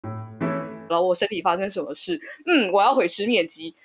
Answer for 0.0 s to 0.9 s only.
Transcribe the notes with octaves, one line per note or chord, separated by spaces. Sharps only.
A2
E3 A3 C#4 E4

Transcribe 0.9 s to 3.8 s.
然后我身体发生什么事？嗯，我要毁尸灭迹。